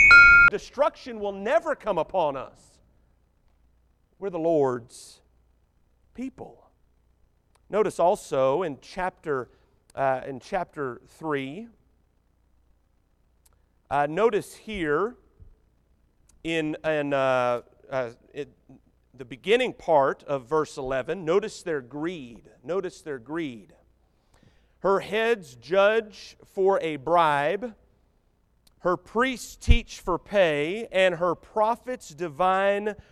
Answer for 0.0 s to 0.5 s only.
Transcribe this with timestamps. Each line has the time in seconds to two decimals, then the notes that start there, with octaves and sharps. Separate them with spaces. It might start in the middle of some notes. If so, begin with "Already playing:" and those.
Already playing: C#7 D#7
0.11 F6